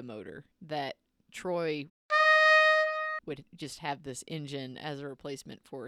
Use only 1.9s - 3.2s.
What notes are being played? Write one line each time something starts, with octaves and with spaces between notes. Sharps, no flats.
D#5